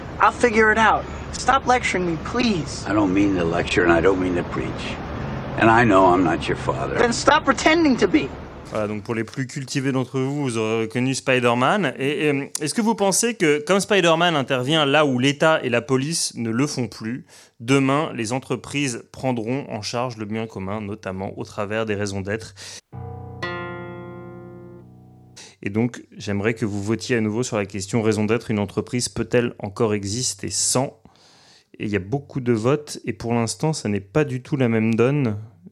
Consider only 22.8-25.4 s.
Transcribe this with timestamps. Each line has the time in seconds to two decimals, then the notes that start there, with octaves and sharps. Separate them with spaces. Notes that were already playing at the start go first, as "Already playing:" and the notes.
22.92 B1 F#2
23.43 F3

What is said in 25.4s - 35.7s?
Et donc, j'aimerais que vous votiez à nouveau sur la question raison d'être. Une entreprise peut-elle encore exister sans il y a beaucoup de votes et pour l'instant, ça n'est pas du tout la même donne